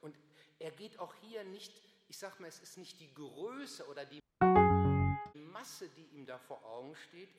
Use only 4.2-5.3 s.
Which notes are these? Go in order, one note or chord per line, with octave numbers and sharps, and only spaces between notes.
F#3 F#4
F#2 G#4
F#2
C#3
F#1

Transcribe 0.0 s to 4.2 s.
Und er geht auch hier nicht, ich sage mal, es ist nicht die Größe oder die